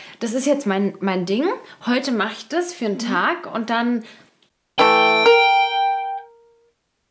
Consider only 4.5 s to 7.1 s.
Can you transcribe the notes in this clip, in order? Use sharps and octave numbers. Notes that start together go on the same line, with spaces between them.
E3 A3 G5
A#4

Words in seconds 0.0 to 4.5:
das ist jetzt mein, mein Ding, heute mache ich das für einen mhm. Tag und dann